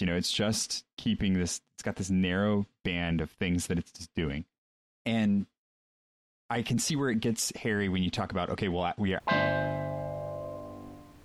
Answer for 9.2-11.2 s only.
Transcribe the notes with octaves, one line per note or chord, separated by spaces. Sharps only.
G1 C5 E5 G#5 C6